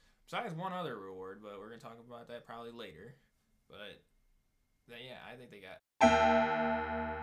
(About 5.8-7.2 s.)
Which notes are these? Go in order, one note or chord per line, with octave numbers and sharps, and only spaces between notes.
D#2 E5 G5 A5